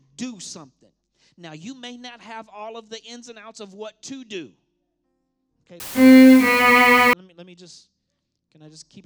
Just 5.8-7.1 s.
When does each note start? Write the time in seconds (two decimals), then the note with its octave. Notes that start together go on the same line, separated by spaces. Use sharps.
5.96 C4
6.42 B3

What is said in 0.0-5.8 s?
do something. Now, you may not have all of the ins and outs of what to do. Okay,